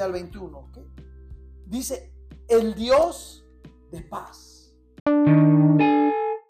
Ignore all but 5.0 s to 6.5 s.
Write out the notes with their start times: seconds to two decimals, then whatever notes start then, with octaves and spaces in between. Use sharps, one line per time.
5.07 D4
5.27 D#3
5.79 A4 G#5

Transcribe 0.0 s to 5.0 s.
al 21. Dice, el Dios de paz.